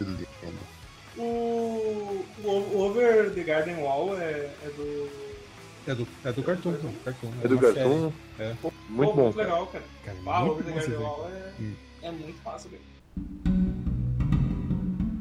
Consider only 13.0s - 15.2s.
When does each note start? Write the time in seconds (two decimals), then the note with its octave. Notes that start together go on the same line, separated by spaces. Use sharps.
13.17 D4
13.45 F#3
13.67 B1
13.86 B1
14.20 D3
14.32 F1
14.50 E4
14.70 F#3
15.00 A3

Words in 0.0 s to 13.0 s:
lindo. O, o, o Over the Garden Wall é, é do. É do, é do Cartoon, não, Cartoon. É do uma Cartoon? É. Muito Pô, bom, Muito cara. legal, cara. Cara, Ah, Over the Garden. Wall é, é muito massa, velho.